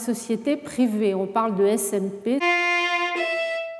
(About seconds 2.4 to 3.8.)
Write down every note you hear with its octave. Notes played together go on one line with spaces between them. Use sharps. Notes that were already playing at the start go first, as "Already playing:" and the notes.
Already playing: F4
E5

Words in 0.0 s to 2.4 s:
sociétés privées. On parle de SMP,